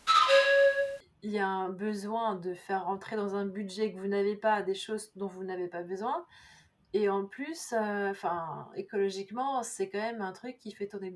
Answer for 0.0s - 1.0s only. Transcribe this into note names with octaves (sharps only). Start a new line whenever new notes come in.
E6
D#6
C6
C#5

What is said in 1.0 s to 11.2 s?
il y a un besoin de faire rentrer dans un budget que vous n'avez pas des choses dont vous n'avez pas besoin, et en plus, euh, enfin, écologiquement, c'est quand même un truc qui fait tourner de